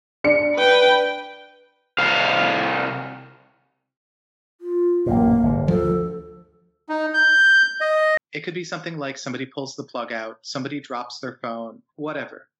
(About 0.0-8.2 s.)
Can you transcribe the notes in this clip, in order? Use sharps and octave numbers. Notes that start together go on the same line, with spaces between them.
D4 C#7
B4 G5
C2 F5
F4
A1 F#2 A#2 A#3
G1 G#2 C3
D2 F3 A4
D#4
G6
D#5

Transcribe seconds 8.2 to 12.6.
It could be something like somebody pulls the plug out, somebody drops their phone, whatever.